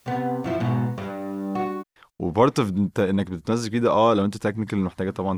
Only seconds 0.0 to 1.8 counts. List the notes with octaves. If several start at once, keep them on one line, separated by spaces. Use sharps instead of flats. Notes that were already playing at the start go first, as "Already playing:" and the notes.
C3 B3
F#2 F3 E4
G#2 B2
G2
F#4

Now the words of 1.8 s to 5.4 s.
و part of إن انت انك بتتمزج فيه ده آه لو انت technical محتاجة طبعا